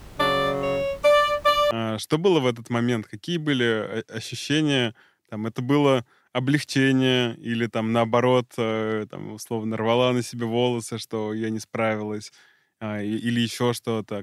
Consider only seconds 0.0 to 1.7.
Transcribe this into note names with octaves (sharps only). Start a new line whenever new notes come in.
C#3 F#3 D5
C#5
D5
D5